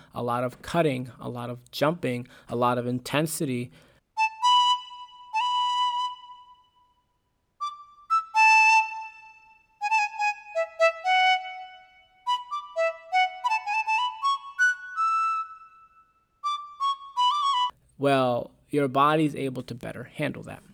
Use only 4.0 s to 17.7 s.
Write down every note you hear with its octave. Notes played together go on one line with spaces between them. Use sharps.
A5
B5
A5
B5
D6
E6
A5
G#5
A5
G#5
G#5
E5
E5
F#5
B5
D6
E5
F#5
B5
A5
G#5
A5
A5
B5
C#6
F#6
E6
D6
C#6
B5
D6
C#6
B5